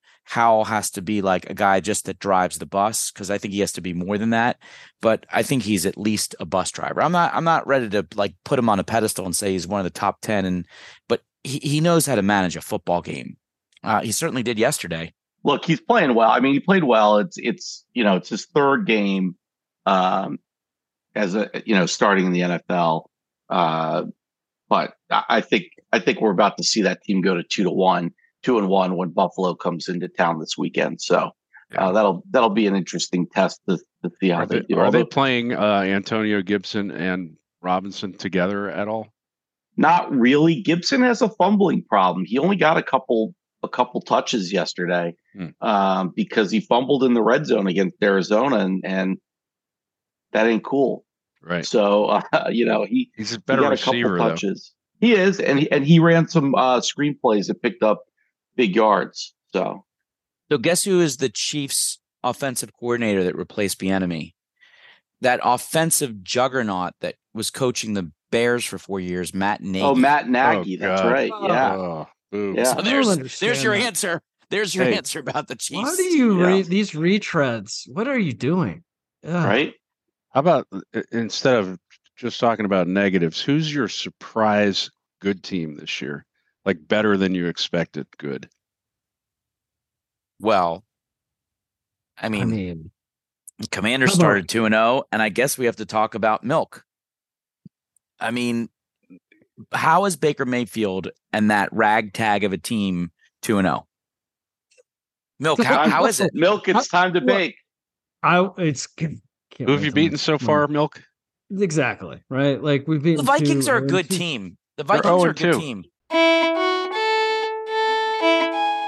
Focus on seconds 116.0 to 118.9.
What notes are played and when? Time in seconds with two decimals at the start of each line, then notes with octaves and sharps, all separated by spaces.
116.12 E4
116.57 F#4
116.92 A4
117.69 A4
118.22 E4
118.54 G#5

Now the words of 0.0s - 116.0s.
Howell has to be like a guy just that drives the bus because I think he has to be more than that. But I think he's at least a bus driver. I'm not I'm not ready to like put him on a pedestal and say he's one of the top ten. And but he, he knows how to manage a football game. Uh, he certainly did yesterday. look, he's playing well. I mean, he played well. It's it's you know it's his third game um, as a you know starting in the NFL. Uh, but I think I think we're about to see that team go to two to one, two and one when Buffalo comes into town this weekend. So uh, that'll that'll be an interesting test to, to see how Are they, they, do. are they playing uh, Antonio Gibson and Robinson together at all? not really. Gibson has a fumbling problem. He only got a couple a couple touches yesterday Hmm. um, because he fumbled in the red zone against Arizona, and and that ain't cool. Right. So uh, you know he, He's a he better got a receiver couple though. touches. He is, and he, and he ran some uh, screenplays that picked up big yards. So So guess who is the Chiefs offensive coordinator that replaced Bieniemy? That offensive juggernaut that was coaching the Bears for four years, Matt Nagy. oh, Matt Nagy, that's God. right. Yeah, Oh. Yeah. So there's there's your that. answer. There's your Hey. answer about the Chiefs. Why do you Yeah. read these retreads? What are you doing? Ugh. right. How about uh, instead of just talking about negatives, who's your surprise good team this year? Like better than you expected. Good. Well, I mean, I mean, Commander started 2 and 0, and I guess we have to talk about milk. I mean, how is Baker Mayfield and that ragtag of a team 2 and 0? Milk, how, how is it? Milk, it's time to bake. I it's can't Who have you beaten so month. far, Milk? Exactly right. Like we've been The Vikings two- are a good two- team. The Vikings oh are a 0-2. good team.